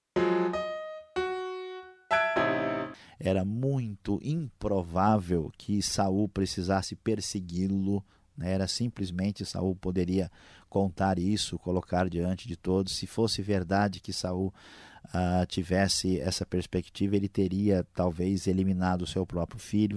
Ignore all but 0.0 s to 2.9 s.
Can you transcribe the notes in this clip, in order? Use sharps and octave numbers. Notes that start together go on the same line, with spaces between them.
F3 F#3 G#3
D#5
F#4
E5 A5 E6 F#6 G#6 D7
A1 C3 D#4 E4 G#6